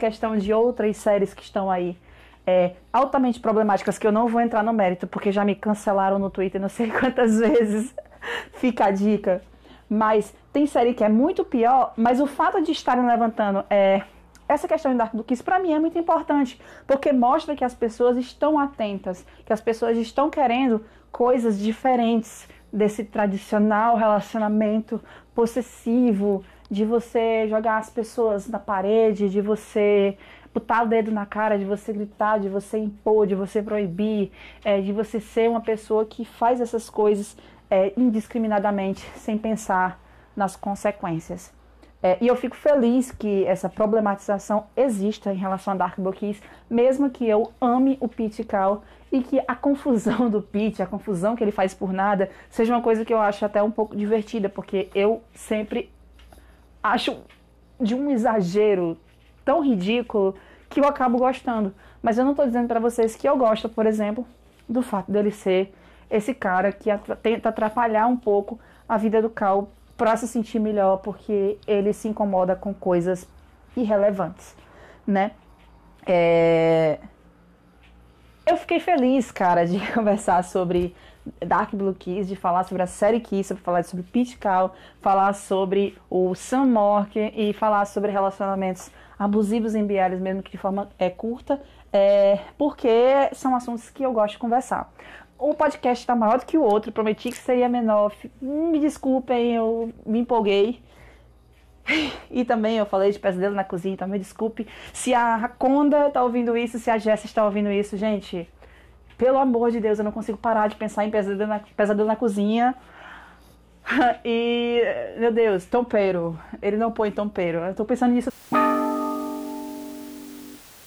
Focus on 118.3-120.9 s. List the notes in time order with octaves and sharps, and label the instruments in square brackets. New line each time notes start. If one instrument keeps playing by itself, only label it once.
[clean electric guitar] B3 D4 G4 A4 D#5